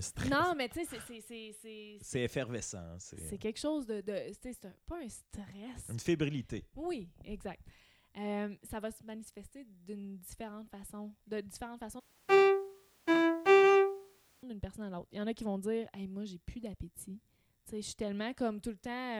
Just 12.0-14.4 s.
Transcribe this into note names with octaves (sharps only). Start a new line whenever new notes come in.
G4
E4
G4